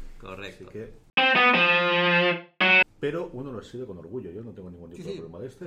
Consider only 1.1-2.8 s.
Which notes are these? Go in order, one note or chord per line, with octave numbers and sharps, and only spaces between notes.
C4
B3
F3
F#3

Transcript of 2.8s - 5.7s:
pero uno lo exhibe con orgullo. Yo no tengo ningún tipo Sí, de problema de este.